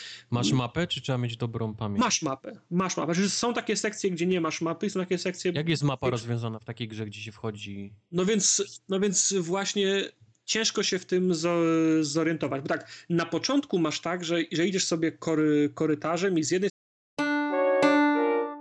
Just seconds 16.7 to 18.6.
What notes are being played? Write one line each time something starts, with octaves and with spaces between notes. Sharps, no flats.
D4
D#4 F#4 C#5
D4
C#4 F4 A#4